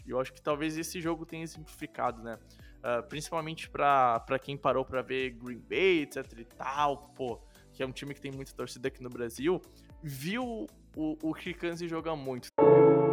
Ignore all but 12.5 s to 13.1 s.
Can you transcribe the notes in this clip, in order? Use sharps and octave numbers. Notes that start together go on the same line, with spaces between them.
C#3 E3 A4 C#5